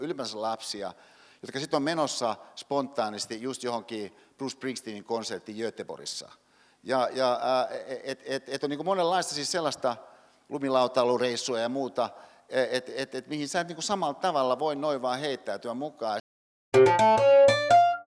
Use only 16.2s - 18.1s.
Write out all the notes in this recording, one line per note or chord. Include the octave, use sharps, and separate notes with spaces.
C3
F3
A3
C#4
D5
F5